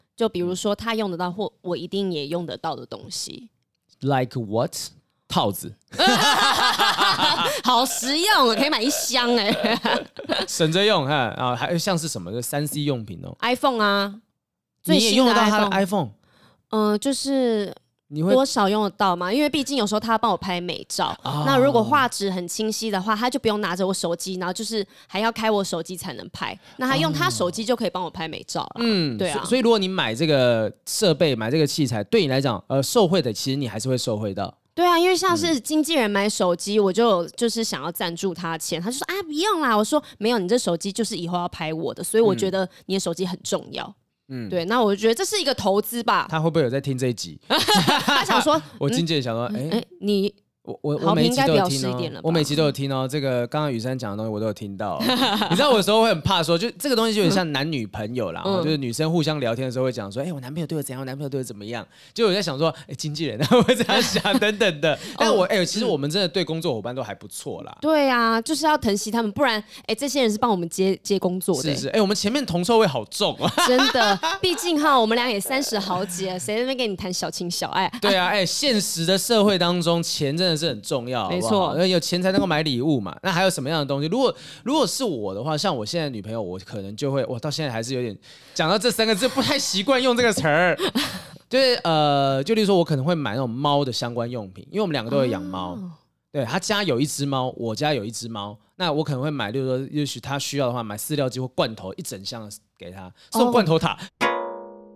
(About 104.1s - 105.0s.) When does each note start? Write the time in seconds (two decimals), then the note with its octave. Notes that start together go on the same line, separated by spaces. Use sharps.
104.21 G#3 A#3 F4 B4 C#5 A#5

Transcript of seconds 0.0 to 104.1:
就比如说他用得到或我一定也用得到的东西，like what？套子，好实用，可以买一箱哎、欸，省着用哈啊，还像是什么的三 C 用品哦，iPhone 啊，你也用得到他的 iPhone？嗯、呃，就是。你会多少用得到吗？因为毕竟有时候他要帮我拍美照，哦、那如果画质很清晰的话，他就不用拿着我手机，然后就是还要开我手机才能拍。那他用他手机就可以帮我拍美照了。嗯，对啊。所以如果你买这个设备、买这个器材，对你来讲，呃，受惠的其实你还是会受惠到。对啊，因为像是经纪人买手机，我就就是想要赞助他钱，他就说啊不用啦，我说没有，你这手机就是以后要拍我的，所以我觉得你的手机很重要。嗯，对，那我就觉得这是一个投资吧。他会不会有在听这一集？他想说，我经纪人想说，哎、嗯、哎，你。我我我每集都有听哦，我每集都有听哦。这个刚刚雨珊讲的东西我都有听到。你知道我有时候会很怕说，就这个东西就有点像男女朋友啦， 就是女生互相聊天的时候会讲说，哎，我男朋友对我怎样，我男朋友对我怎么样。就我在想说，哎，经纪人他会这样想 等等的。但我哎，其实我们真的对工作伙伴都还不错啦。对啊，就是要疼惜他们，不然哎，这些人是帮我们接接工作的。是是，哎，我们前面铜臭味好重啊。真的，毕竟哈，我们俩也三十好几了，谁在那边跟你谈小情小爱？对啊，哎，现实的社会当中，钱真的是很重要。没错，有钱才能够买礼物嘛。那还有什么样的东西？如果如果是我的话，像我现在女朋友，我可能就会，我到现在还是有点讲到这三个字不太习惯用这个词儿。就是呃，就例如说，我可能会买那种猫的相关用品，因为我们两个都有养猫。哦、对，他家有一只猫，我家有一只猫，那我可能会买，例如说，也许他需要的话，买饲料机或罐头一整箱给他送罐头塔。